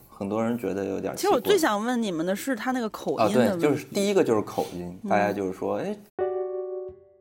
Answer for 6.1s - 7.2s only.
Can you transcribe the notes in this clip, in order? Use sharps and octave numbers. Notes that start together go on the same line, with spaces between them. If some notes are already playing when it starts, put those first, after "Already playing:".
F#4 G4 D5